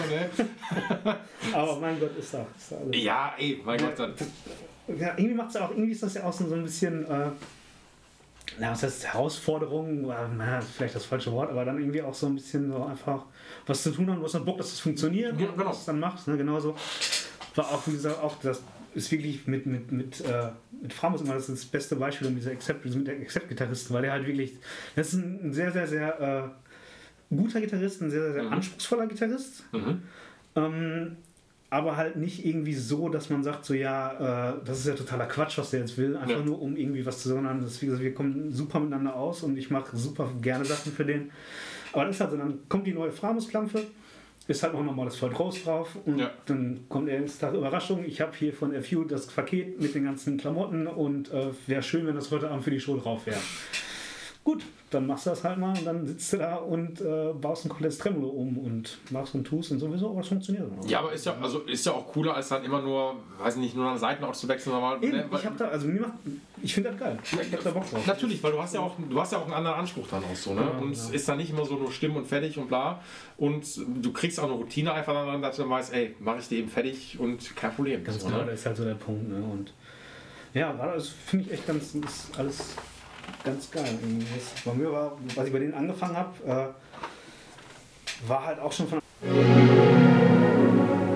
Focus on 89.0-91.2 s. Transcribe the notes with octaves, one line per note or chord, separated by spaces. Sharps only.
B2 F#3 A#3 C#4 G#4
C#3 F3 B3 A#4
A#2 G#3 B3
G#2 F#3 C#4